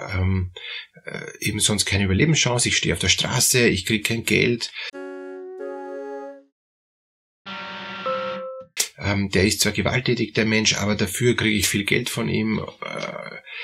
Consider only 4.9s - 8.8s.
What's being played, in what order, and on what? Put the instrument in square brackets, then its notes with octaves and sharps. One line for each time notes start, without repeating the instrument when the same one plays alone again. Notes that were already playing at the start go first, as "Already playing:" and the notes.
[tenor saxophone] C#4 [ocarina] F#4
[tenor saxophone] C#4 [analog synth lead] G#4 [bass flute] C#5
[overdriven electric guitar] F#3 G3
[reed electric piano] C5 E6